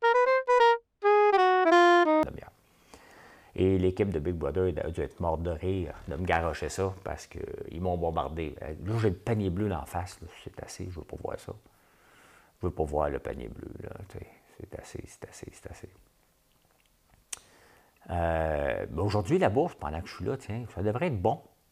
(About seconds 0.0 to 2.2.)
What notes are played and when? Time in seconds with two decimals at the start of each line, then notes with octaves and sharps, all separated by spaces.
0.03 A#4
0.14 B4
0.26 C5
0.48 B4
0.60 A#4
1.04 G#4
1.32 G4
1.38 F#4
1.65 E4
1.72 F4
2.05 D#4